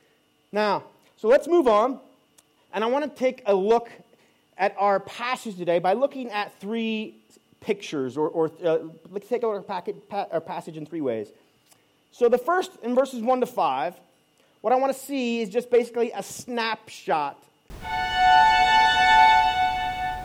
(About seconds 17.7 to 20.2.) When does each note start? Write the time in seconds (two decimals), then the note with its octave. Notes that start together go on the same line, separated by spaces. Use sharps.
17.85 F#5 A5